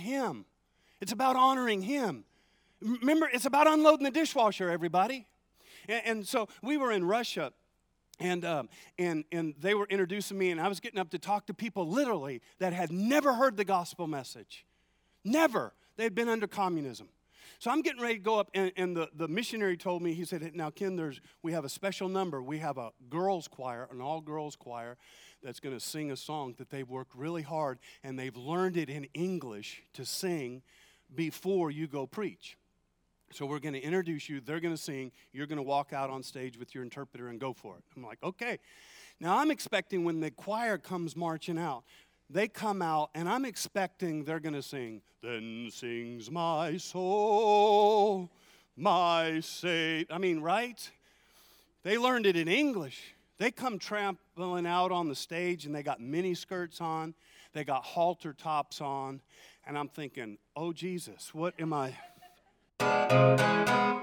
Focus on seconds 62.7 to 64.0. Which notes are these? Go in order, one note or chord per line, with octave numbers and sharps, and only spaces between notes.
F3 G#3 B3 D4
C3 F3 G#3
E3 G#3 C#4
F3 G#3 B3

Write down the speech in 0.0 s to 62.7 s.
Him. It's about honoring Him. Remember, it's about unloading the dishwasher, everybody. And, and so we were in Russia and, um, and, and they were introducing me, and I was getting up to talk to people literally that had never heard the gospel message. Never. They had been under communism. So I'm getting ready to go up, and, and the, the missionary told me, he said, Now, Ken, there's, we have a special number. We have a girls' choir, an all girls choir, that's going to sing a song that they've worked really hard, and they've learned it in English to sing before you go preach. So we're going to introduce you. They're going to sing. You're going to walk out on stage with your interpreter and go for it. I'm like, okay. Now I'm expecting when the choir comes marching out, they come out and I'm expecting they're going to sing, Then sings my soul, my Savior. I mean, right? They learned it in English. They come trampling out on the stage and they got mini skirts on, they got halter tops on, and I'm thinking, oh Jesus, what am I?